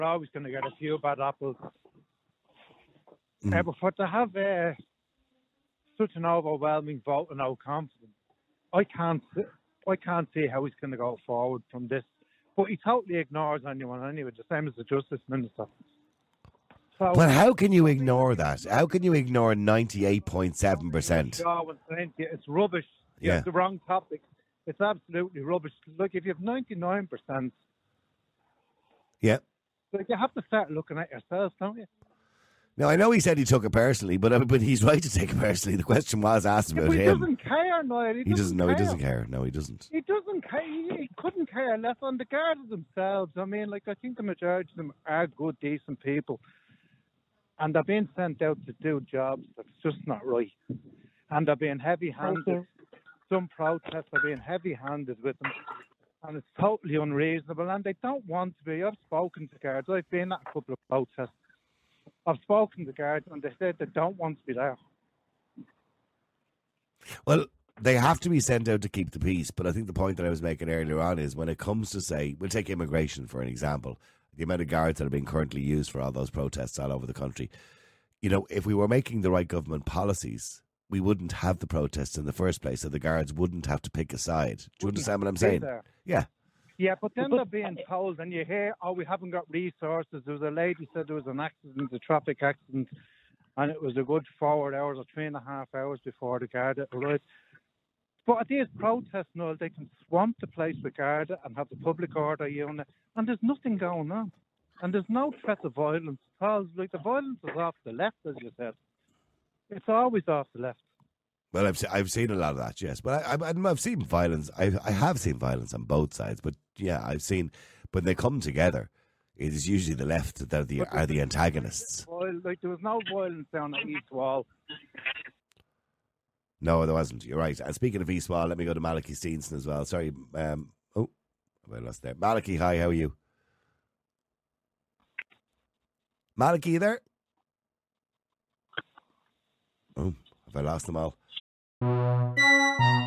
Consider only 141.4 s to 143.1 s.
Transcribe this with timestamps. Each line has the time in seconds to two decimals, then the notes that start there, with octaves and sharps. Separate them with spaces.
141.81 B2
142.37 C#4 B6
142.79 B2 A#5